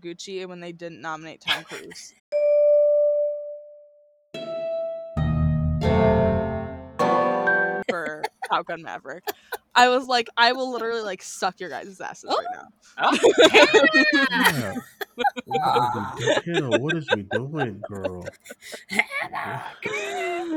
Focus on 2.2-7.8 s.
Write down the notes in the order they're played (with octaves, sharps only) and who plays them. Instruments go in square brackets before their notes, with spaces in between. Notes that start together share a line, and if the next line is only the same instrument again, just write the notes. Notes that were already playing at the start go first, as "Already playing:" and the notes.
[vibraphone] D5
[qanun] E5
[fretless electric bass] E1 [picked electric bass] D#2 [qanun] D#5
[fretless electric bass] E1 F#2 [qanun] C3 A3 F5
[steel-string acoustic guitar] F3 G3 B3 [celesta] A5 C#6
[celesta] G6